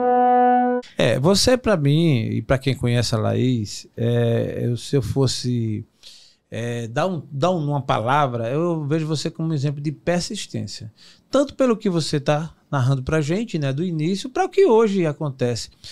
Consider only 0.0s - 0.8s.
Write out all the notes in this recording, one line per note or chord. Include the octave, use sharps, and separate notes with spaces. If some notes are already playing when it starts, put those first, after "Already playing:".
Already playing: B3